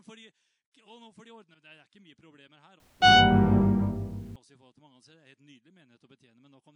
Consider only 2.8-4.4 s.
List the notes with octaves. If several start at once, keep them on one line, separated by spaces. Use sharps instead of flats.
G#1 G2 E3 G3 A#3 F#5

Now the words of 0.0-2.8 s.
For de, og nå får de ordne Det er ikke mye problemer her.